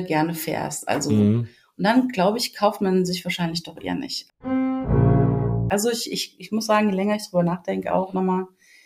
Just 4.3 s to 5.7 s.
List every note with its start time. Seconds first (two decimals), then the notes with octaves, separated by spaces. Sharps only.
4.44 C4
4.85 A#1 C#3